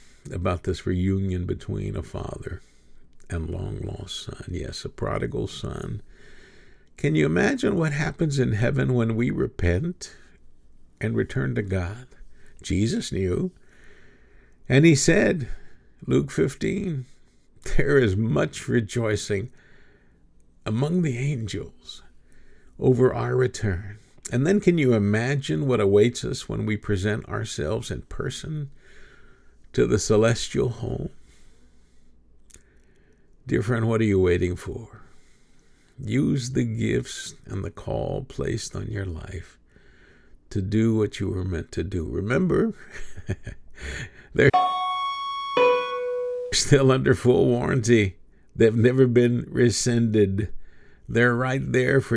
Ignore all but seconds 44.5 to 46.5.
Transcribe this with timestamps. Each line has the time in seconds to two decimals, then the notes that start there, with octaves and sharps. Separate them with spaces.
44.54 F#5 C#6
45.57 B4